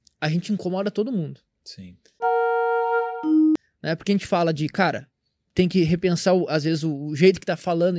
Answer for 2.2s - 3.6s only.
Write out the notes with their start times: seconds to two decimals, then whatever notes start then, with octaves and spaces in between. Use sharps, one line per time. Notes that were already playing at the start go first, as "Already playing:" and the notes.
2.22 A#4 F#5
3.23 D#4